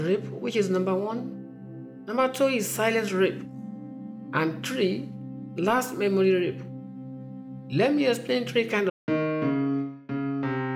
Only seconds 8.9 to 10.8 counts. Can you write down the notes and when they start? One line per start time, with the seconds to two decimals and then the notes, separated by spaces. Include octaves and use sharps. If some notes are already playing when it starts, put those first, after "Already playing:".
9.08 D#3
9.42 C#3
10.09 C#3
10.43 C3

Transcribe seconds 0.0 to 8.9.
rape, which is number one. Number two is silent rape. And three, last memory rape. Let me explain three kinds